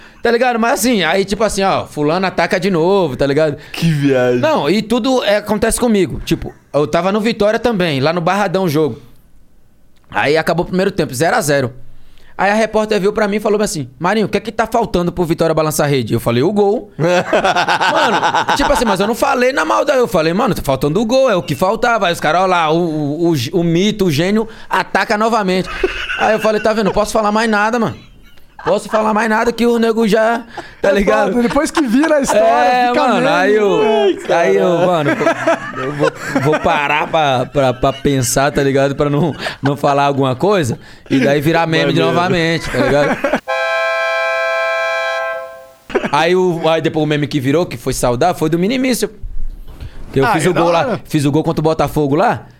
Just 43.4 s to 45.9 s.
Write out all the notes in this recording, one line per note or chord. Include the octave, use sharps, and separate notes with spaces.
C5 E5 G5 G#5